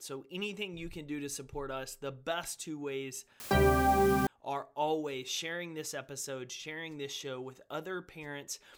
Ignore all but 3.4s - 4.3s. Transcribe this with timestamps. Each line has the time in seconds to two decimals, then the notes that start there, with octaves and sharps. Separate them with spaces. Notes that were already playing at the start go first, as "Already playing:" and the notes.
3.51 D2 C3 G3 G4 G5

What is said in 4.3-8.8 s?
are always sharing this episode, sharing this show with other parents,